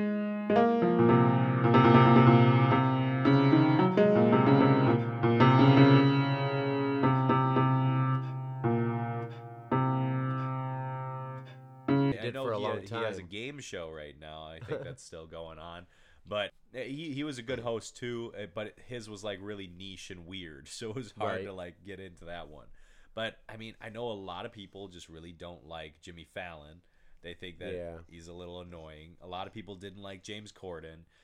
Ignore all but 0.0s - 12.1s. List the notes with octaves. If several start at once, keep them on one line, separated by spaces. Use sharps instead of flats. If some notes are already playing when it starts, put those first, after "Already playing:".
Already playing: G#3
G#3
A#3
F3
A#2
C3
A#2
C3
A#2
C3
A#2
C3
A#2
C3
C#3
D#3
F#3
G#3
A#2
C3
C#3
C3
A#2
A#2
C3
C#3
C#3
C3
C3
C3
A#2
C3
C#3